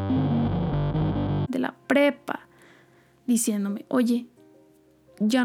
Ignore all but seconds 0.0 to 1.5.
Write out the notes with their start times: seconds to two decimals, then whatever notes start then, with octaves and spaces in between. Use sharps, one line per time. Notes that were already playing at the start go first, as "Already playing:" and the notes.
Already playing: G2
0.10 C4
0.16 D3
0.30 A#3
0.45 G1
0.51 F3
0.72 G1 D3
0.94 D#3
1.01 G2
1.15 D3
1.29 D3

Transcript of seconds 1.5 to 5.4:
de la prepa, diciéndome, oye, ¿ya